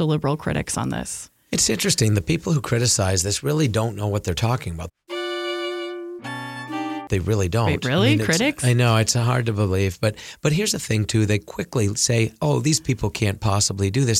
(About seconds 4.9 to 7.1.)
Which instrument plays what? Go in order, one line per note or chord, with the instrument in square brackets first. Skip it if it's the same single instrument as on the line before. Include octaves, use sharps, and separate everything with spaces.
[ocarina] F4 [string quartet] D5 F#5
[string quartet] B2 C#4 A5
[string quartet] D4 G4 [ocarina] D#4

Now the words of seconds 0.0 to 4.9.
liberal critics on this? It's interesting. The people who criticize this really don't know what they're talking about.